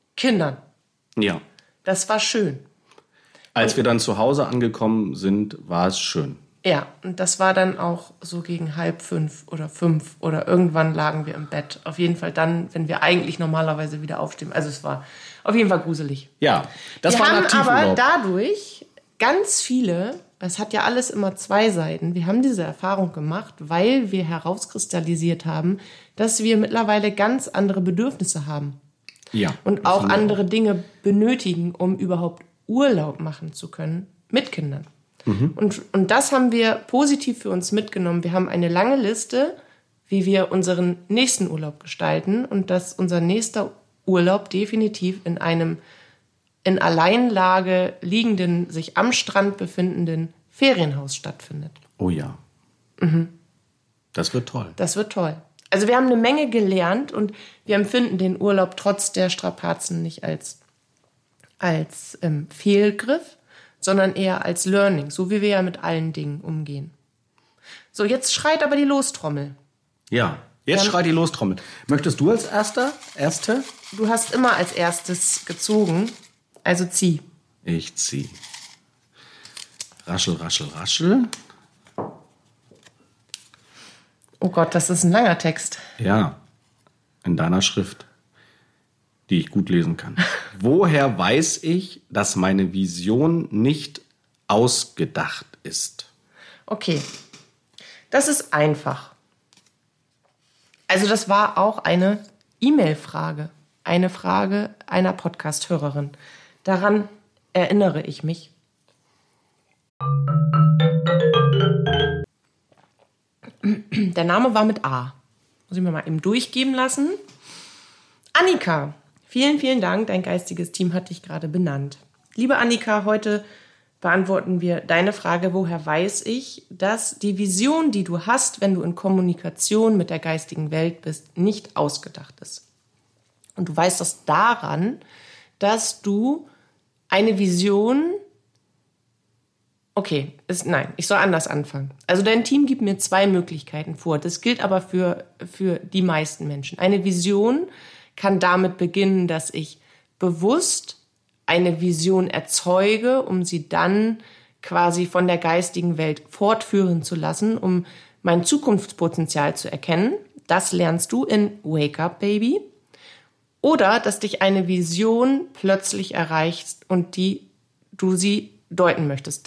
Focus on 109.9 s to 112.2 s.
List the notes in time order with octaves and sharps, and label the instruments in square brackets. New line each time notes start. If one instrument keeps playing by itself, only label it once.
[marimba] C#3
D#3
D#3
E3 B4
E3 C5
A#4
C#3 A4
G4
E3 G#4
E2 A4
G#4
A4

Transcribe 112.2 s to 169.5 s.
Der Name war mit A. Muss ich mir mal eben durchgeben lassen. Annika, vielen, vielen Dank. Dein geistiges Team hat dich gerade benannt. Liebe Annika, heute beantworten wir deine Frage, woher weiß ich, dass die Vision, die du hast, wenn du in Kommunikation mit der geistigen Welt bist, nicht ausgedacht ist. Und du weißt das daran, dass du eine Vision Okay, ist, nein, ich soll anders anfangen. Also dein Team gibt mir zwei Möglichkeiten vor. Das gilt aber für, für die meisten Menschen. Eine Vision kann damit beginnen, dass ich bewusst eine Vision erzeuge, um sie dann quasi von der geistigen Welt fortführen zu lassen, um mein Zukunftspotenzial zu erkennen. Das lernst du in Wake Up Baby. Oder dass dich eine Vision plötzlich erreicht und die du sie deuten möchtest.